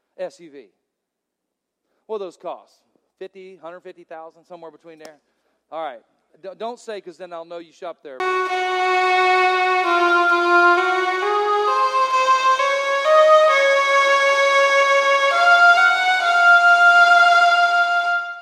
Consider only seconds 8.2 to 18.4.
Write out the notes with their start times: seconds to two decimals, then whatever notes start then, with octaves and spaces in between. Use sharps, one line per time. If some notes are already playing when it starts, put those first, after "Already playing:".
Already playing: F#4
8.49 F#4
9.85 F4
10.32 F4
10.77 F#4
11.22 G#4
11.67 C5
12.13 C5
12.59 C#5
13.05 D#5
13.50 C#5
15.32 F5
15.77 F#5
16.24 F5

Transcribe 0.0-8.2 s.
SUV. What those cost? 50, 150,000, somewhere between there? All right. Don't say because then I'll know you shop there.